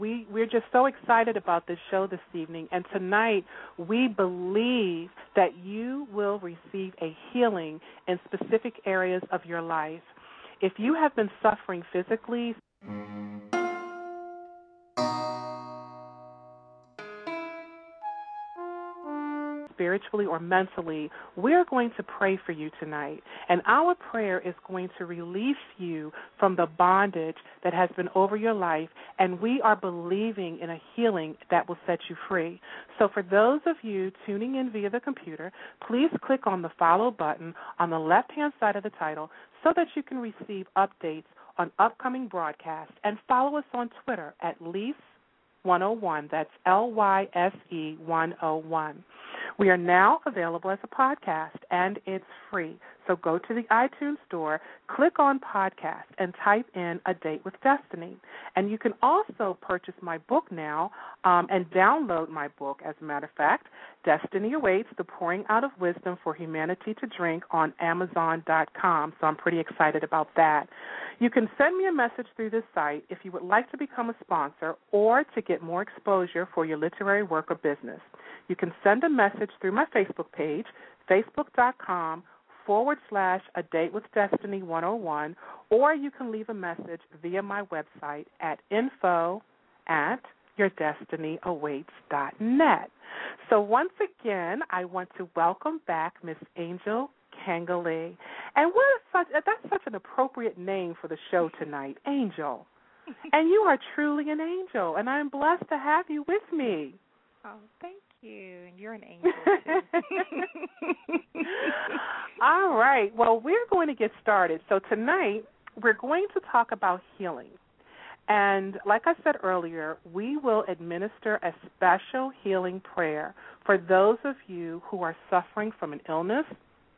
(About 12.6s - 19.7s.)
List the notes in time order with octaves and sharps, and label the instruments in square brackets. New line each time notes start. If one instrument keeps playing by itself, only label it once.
[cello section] G#2
[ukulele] F4
[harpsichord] B2 D#4
[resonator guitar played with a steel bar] G#3
E4
[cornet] G#5
F4
D4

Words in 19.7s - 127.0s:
spiritually, or mentally, we're going to pray for you tonight. And our prayer is going to release you from the bondage that has been over your life. And we are believing in a healing that will set you free. So, for those of you tuning in via the computer, please click on the follow button on the left hand side of the title so that you can receive updates on upcoming broadcasts and follow us on Twitter at least 101. That's L Y S E 101. We are now available as a podcast and it's free. So go to the iTunes store, click on podcast, and type in A Date with Destiny. And you can also purchase my book now um, and download my book, as a matter of fact. Destiny Awaits The Pouring Out of Wisdom for Humanity to Drink on Amazon.com. So I'm pretty excited about that. You can send me a message through this site if you would like to become a sponsor or to get more exposure for your literary work or business. You can send a message through my Facebook page, facebook.com forward slash a date with destiny 101 or you can leave a message via my website at info at yourdestinyawaits.net. So once again, I want to welcome back Miss Angel Kangalee. And what such uh, that's such an appropriate name for the show tonight, Angel. and you are truly an angel, and I'm blessed to have you with me. Oh, thank you. And you're an angel. All right. Well, we're going to get started. So tonight we're going to talk about healing. And like I said earlier, we will administer a special healing prayer for those of you who are suffering from an illness,